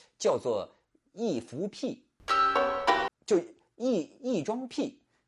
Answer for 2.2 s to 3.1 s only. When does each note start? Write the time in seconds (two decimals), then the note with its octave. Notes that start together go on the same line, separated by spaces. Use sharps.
2.28 C#4 G4 E6
2.55 B3 C#5
2.87 E3 F#4 G4 B5 F#6